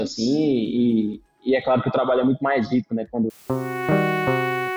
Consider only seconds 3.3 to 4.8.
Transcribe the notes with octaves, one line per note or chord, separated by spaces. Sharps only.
C3 F#4
D#3 G3
C3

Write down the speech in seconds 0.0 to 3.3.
assim, e, e, é claro que o trabalho é muito mais rico, né, quando